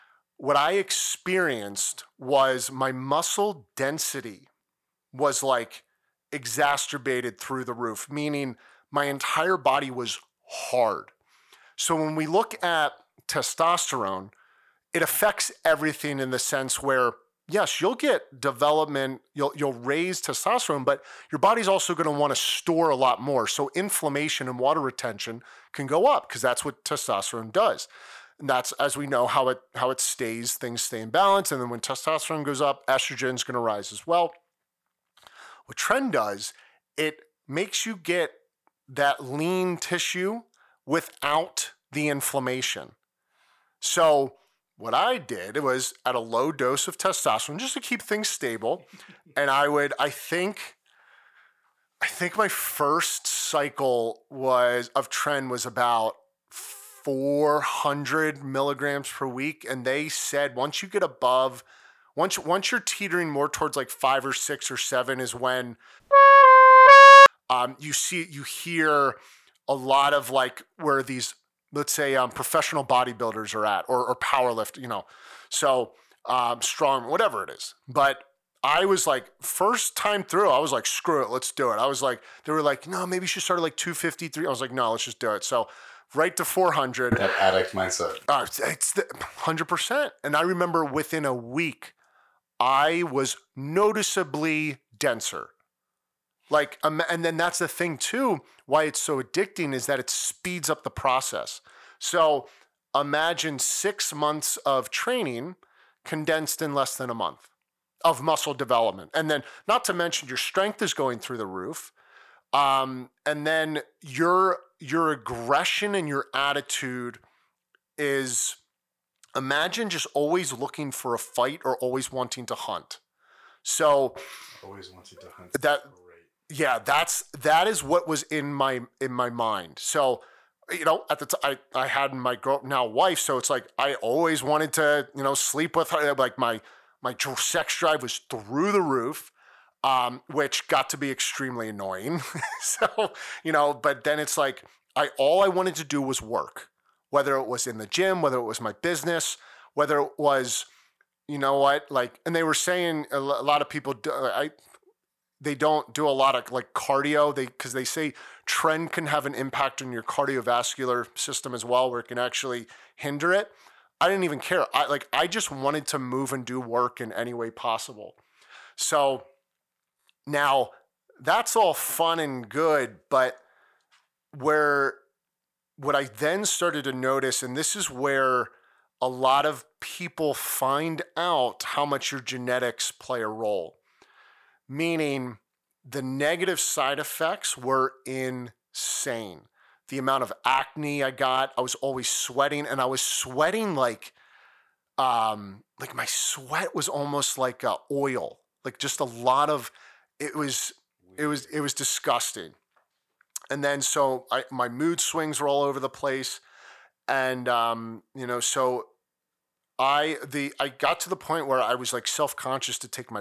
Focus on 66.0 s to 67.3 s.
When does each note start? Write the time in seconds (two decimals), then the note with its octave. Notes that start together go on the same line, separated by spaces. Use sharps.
66.13 C#5
66.43 C5
66.88 C#5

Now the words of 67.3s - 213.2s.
um, you see you hear a lot of like where these let's say um, professional bodybuilders are at or, or powerlift, you know. So um, strong, whatever it is. But I was like, first time through, I was like, screw it, let's do it. I was like, they were like, no, maybe you should start at like 253. I was like, no, let's just do it. So right to 400. That addict mindset. Uh, it's the 100%. And I remember within a week, I was noticeably denser. Like, um, and then that's the thing too, why it's so addicting is that it speeds up the process. So imagine six months of training condensed in less than a month of muscle development. And then, not to mention, your strength is going through the roof. Um, and then your your aggression and your attitude is imagine just always looking for a fight or always wanting to hunt. So Always wanted to hunt. That- Great. yeah, that's that is what was in my in my mind. So you know, at the time I, I had my girl now wife, so it's like I always wanted to you know sleep with her. Like my my sex drive was through the roof, um, which got to be extremely annoying. so you know, but then it's like I all I wanted to do was work, whether it was in the gym, whether it was my business, whether it was you know what like and they were saying a lot of people do, uh, i they don't do a lot of like cardio. They because they say Tren can have an impact on your cardiovascular system as well where it can actually hinder it. I didn't even care. I like i just wanted to move and do work in any way possible. So now that's all fun and good but where what i then started to notice and this is where a lot of people find out how much your genetics play a role meaning the negative side effects were insane. The amount of acne I got, I was always sweating and I was sweating like um like my sweat was almost like uh, oil. Like just a lot of it was it was it was disgusting. And then so I my mood swings were all over the place and um you know so I the I got to the point where I was like self-conscious to take my